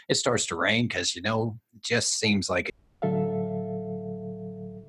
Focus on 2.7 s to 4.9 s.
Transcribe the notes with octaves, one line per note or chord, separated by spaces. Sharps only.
A2 D3 F#3 A4 E5 F5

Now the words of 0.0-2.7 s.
it starts to rain because you know it just seems like